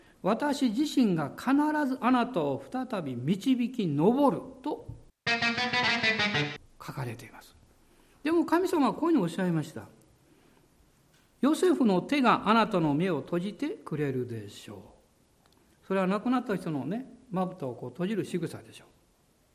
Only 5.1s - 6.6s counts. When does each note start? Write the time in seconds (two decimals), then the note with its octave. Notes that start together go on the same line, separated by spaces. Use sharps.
5.27 A#3
5.42 A#3
5.58 B3
5.74 B3
5.84 A3
5.89 A#3
6.03 A3
6.19 G#3
6.35 D3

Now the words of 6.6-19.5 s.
書かれています。でも神様はこういうふうにおっしゃいました。ヨセフの手があなたの目を閉じてくれるでしょう。それは亡くなった人のね、まぶたをこう閉じる仕草でしょう。